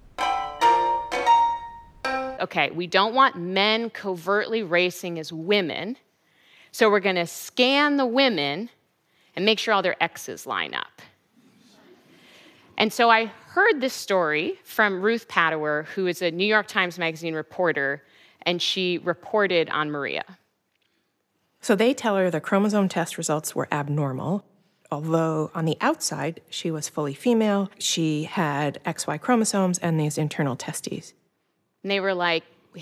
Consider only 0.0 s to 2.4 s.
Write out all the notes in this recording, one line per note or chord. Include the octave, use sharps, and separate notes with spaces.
D3 G5 B5
F3 A#4 D5 A#5
F3 B3 C#4
A#5
C4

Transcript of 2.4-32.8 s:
okay, we don't want men covertly racing as women, so we're going to scan the women and make sure all their X's line up. And so I heard this story from Ruth Padawer, who is a New York Times Magazine reporter, and she reported on Maria. So they tell her the chromosome test results were abnormal, although on the outside she was fully female, she had XY chromosomes and these internal testes. And they were like, We